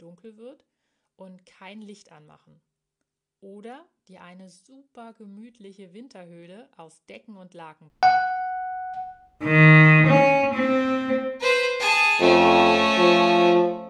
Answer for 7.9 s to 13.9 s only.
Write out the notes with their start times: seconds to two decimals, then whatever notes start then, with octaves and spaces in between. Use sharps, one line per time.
8.03 F#5
9.44 D#3
10.07 C#4
10.54 C4
11.41 B4 C5
11.80 G#4 A5
12.21 F2 A3 C#4
12.98 F3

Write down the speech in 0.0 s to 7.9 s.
dunkel wird und kein Licht anmachen. Oder dir eine super gemütliche Winterhöhle aus Decken und Laken